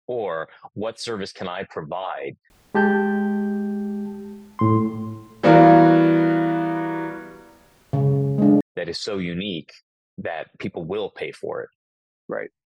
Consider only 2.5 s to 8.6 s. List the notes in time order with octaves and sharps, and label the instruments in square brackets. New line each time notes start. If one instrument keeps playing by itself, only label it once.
[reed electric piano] G#3 G4 A5 G6
A2 C6
[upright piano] E3 G3 B3 F#4 A#4 F5
[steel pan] C#3
G#3 D4